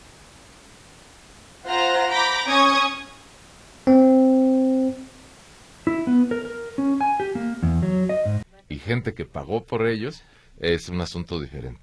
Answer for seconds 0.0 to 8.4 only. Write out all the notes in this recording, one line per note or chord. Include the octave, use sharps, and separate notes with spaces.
F4 C5 F#5 A#5
A#5 B5 D6 G6 A#6
C#4 C#5 C#6 D#6 G#6
C4
E4
B3
A#4
A#4
C#4
G#5
G4
A#3
E2
F#3
D#5
G#2